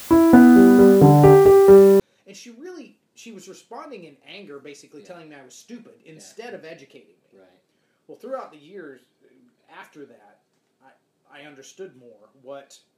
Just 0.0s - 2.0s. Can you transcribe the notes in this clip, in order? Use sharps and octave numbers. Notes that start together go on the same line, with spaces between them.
E4
B3
G3
G3
D3
G4
G4
G3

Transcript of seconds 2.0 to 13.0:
And she really she was responding in anger, basically Yeah. telling me I was stupid instead of educating me. Right. Well, throughout the years uh, after that, I I understood more what